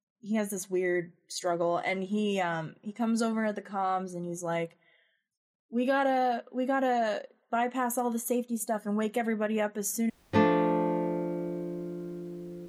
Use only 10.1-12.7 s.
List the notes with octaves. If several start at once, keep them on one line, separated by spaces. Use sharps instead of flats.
F3 A3 D4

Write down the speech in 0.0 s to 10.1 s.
He has this weird struggle, and he um he comes over at the comms and he's like, "We gotta we gotta bypass all the safety stuff and wake everybody up as soon